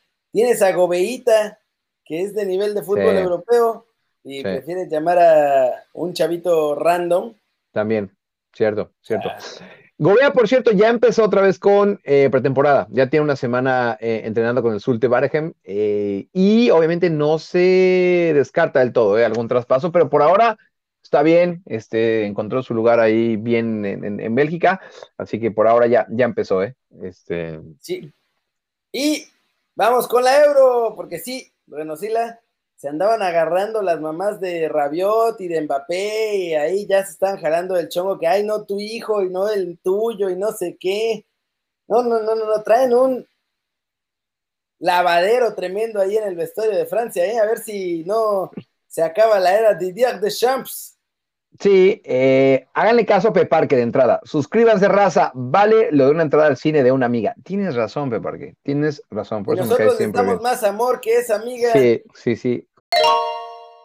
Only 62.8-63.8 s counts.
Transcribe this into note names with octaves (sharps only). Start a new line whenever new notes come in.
A#4 D#5 F5 A#5 C#6